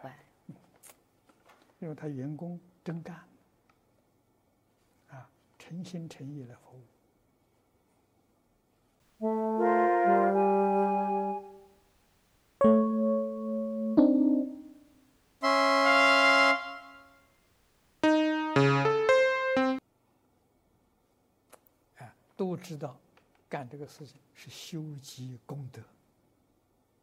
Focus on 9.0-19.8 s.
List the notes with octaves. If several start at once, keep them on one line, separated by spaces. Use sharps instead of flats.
A3 E5
F4 A#4 C5
G3
G4 G#5
A3 C#5
C4 D4 D#4
C#4 E5 C6
F5
D#4
C#3
A4
C5
C4